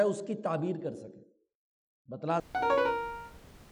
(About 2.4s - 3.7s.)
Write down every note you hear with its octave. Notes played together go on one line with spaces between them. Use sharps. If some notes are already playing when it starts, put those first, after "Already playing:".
F#5
A#4
C#5
B4
A#4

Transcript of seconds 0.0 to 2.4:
اس کی تعبیر کر سکے، بتلا